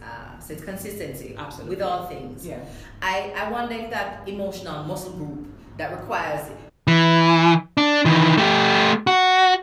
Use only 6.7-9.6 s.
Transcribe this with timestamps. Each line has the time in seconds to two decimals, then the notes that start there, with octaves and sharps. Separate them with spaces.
6.87 E3
7.77 D4
8.05 D#3 E3
8.37 A3 G4
9.07 F#4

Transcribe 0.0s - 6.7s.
Ah, so it's consistency Absolutely. with all things. Yeah. I, I wonder if that emotional muscle group that requires